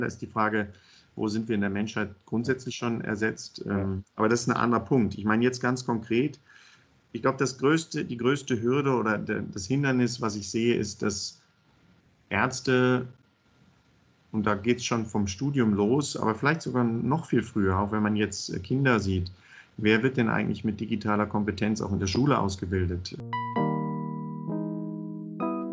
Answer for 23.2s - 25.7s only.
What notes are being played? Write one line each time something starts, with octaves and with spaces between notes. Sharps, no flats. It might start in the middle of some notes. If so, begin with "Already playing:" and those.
Already playing: A#2 A#3
B5
D#3 G3 A#3 B5
E3 G#3 D#4
G3 B3 E4 D#6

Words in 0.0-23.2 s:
Da ist die Frage, wo sind wir in der Menschheit grundsätzlich schon ersetzt? Ähm, aber das ist ein anderer Punkt. Ich meine jetzt ganz konkret, ich glaube, das größte, die größte Hürde oder das Hindernis, was ich sehe, ist, dass Ärzte, und da geht es schon vom Studium los, aber vielleicht sogar noch viel früher, auch wenn man jetzt Kinder sieht, wer wird denn eigentlich mit digitaler Kompetenz auch in der Schule ausgebildet?